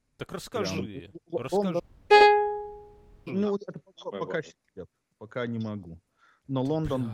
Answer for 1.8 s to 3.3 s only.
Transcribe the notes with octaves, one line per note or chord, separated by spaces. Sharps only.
G#4